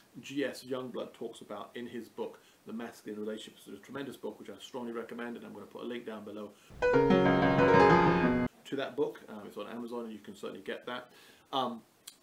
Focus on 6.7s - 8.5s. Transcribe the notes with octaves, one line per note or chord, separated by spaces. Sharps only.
B4
C#3 A#4
F#3
C#2
C#2
F#2 B4
A#4
F#2
G#4
F3 G#4
F3
B2